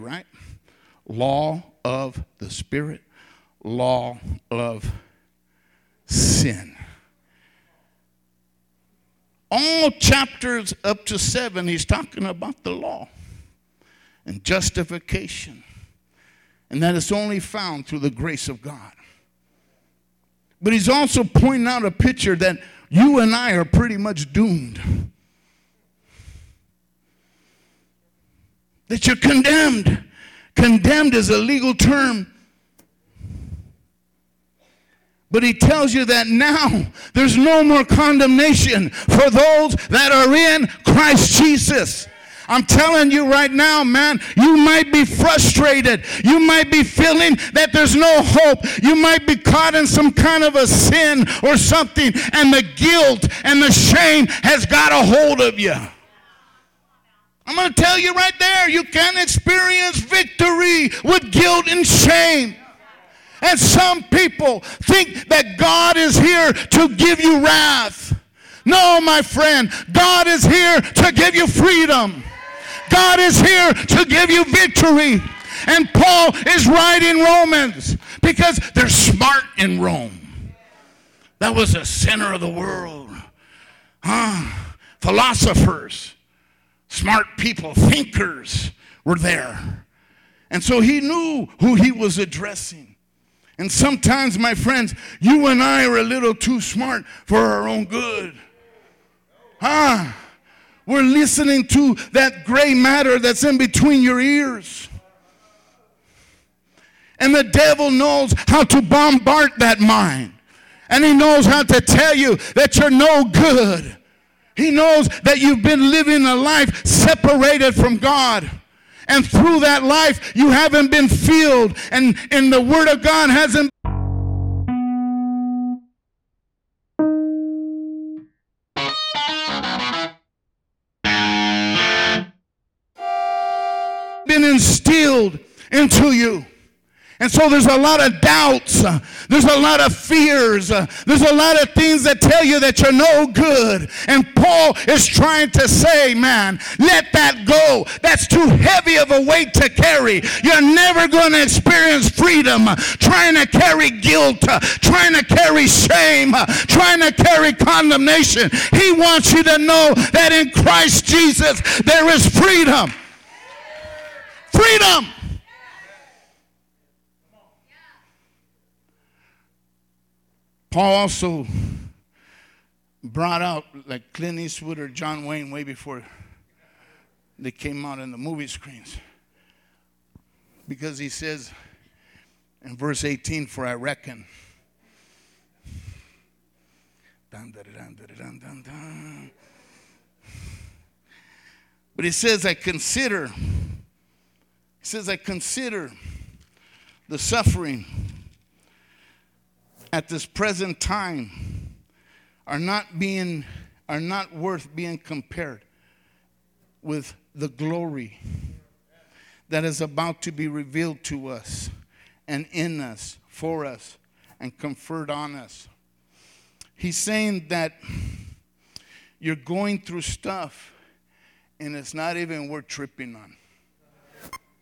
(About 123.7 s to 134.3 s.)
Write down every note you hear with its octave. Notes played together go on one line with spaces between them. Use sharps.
F#1
B3
D#4
C#3
D#5
D4
D#4
C#2
B1
B2
E3
G#2
F3 A3
G4 F5